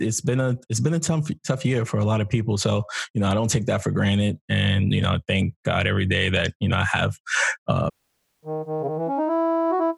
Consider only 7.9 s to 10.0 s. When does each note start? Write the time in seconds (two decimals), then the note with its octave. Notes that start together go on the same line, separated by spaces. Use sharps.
8.45 D#3
8.66 D#3
8.81 C#3
8.86 D#3
8.97 E3
9.08 C#4
9.18 D#4
9.28 E4
9.71 F#4
9.79 E4